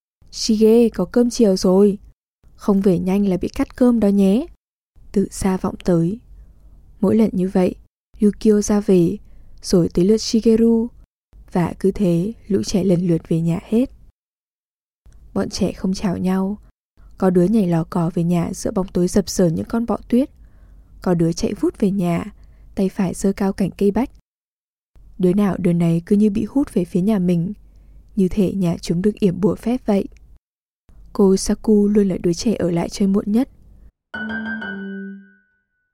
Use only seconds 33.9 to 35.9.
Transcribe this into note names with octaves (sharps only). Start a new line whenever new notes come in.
A3 F#6
G6
G6
G3 F#6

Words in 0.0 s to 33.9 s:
Shige có cơm chiều rồi. Không về nhanh là bị cắt cơm đó nhé. Từ xa vọng tới. Mỗi lần như vậy, Yukio ra về, rồi tới lượt Shigeru. Và cứ thế, lũ trẻ lần lượt về nhà hết. Bọn trẻ không chào nhau. Có đứa nhảy lò cò về nhà giữa bóng tối dập dờn những con bọ tuyết. Có đứa chạy vút về nhà, tay phải giơ cao cành cây bách. Đứa nào đứa này cứ như bị hút về phía nhà mình, như thể nhà chúng được yểm bùa phép vậy. Cô Saku luôn là đứa trẻ ở lại chơi muộn nhất.